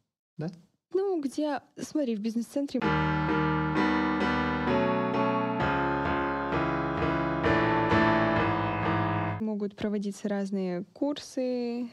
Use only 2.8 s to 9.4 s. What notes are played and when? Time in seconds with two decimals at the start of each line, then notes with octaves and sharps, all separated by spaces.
2.82 D#2 D#3 G3
3.28 D#2 D#3 G3
3.75 D#2 D#3 G3 B3
4.20 D#2 D#3 G3 B3
4.67 B2 F#3 A3 C#4
5.13 B2 F#3 A3 C#4
5.60 C#2 C#3 F3
6.05 C#2 C#3 F3
6.52 C#2 C#3 E3
6.97 C#2 C#3 E3
7.44 A#1 A2 E3 A3 D4
7.90 A#1 A2 E3 A3 D4
8.36 A1 G#2 E3
8.83 A1 G#2 E3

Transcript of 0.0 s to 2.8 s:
Ну, где, смотри, в бизнес-центре